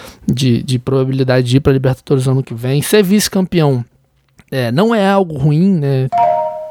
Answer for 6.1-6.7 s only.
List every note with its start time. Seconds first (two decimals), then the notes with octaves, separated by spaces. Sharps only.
6.12 F5
6.18 A#5
6.23 D#5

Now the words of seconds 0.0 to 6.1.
de, de probabilidade de ir para Libertadores ano que vem. Ser vice-campeão é, não é algo ruim, né?